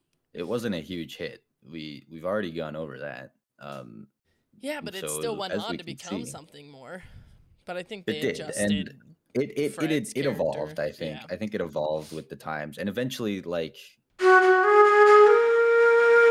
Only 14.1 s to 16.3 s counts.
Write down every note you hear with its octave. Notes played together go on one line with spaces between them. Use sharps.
F#4
F#4
G#4
G#4
G#4
A#4